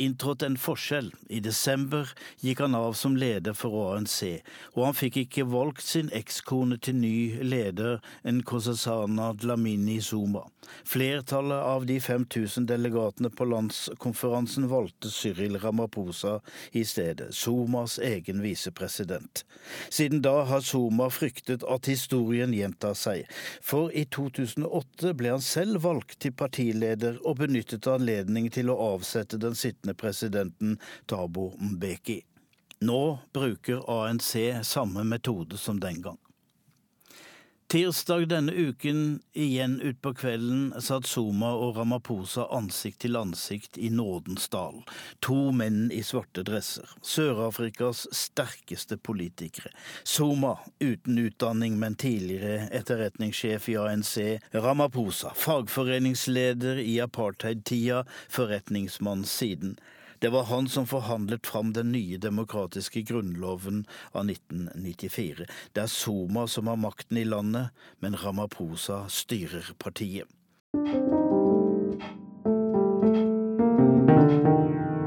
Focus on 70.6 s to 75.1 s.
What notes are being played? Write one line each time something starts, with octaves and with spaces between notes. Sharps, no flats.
D4
C4
D4
D#4
G3
G3
A3
A3
G3
A3
A#3
C3
C3
D#3
D3
D#3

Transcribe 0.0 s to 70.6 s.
inntrådt en forskjell. I desember gikk han av som leder for ANC, og han fikk ikke valgt sin ekskone til ny leder, Nkosasana Dlamini Zuma. Flertallet av de 5000 delegatene på landskonferansen valgte Cyril Ramaphosa i stedet, Zumas egen visepresident. Siden da har Zuma fryktet at historien gjentar seg, for i 2008 ble han selv valgt til partileder og benyttet anledning til å avsette den sittende presidenten Tabo Mbeki. Nå bruker ANC samme metode som den gang. Tirsdag denne uken, igjen utpå kvelden, satt Zuma og Ramaphosa ansikt til ansikt i Nådens dal. To menn i svarte dresser. Sør-Afrikas sterkeste politikere. Zuma, uten utdanning, men tidligere etterretningssjef i ANC. Ramaphosa, fagforeningsleder i apartheid-tida, forretningsmann siden. Det var han som forhandlet fram den nye demokratiske grunnloven av 1994. Det er Zuma som har makten i landet, men Ramaphosa styrer partiet.